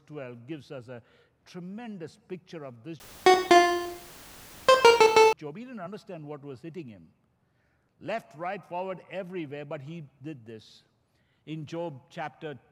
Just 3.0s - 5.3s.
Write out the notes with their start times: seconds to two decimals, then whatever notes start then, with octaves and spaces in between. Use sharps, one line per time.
3.26 F#4
3.51 F4
4.69 C5
4.85 A#4
5.00 A4
5.16 A4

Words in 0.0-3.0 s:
12 gives us a tremendous picture of this